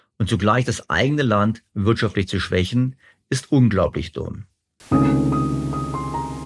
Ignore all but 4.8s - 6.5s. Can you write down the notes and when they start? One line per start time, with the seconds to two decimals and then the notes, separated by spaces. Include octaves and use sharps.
4.91 C#2 C3 D#3 A3 C#4 D#6
5.32 D#6
5.73 D#6
5.94 C6
6.14 A#5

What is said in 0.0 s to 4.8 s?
und zugleich das eigene Land wirtschaftlich zu schwächen, ist unglaublich dumm.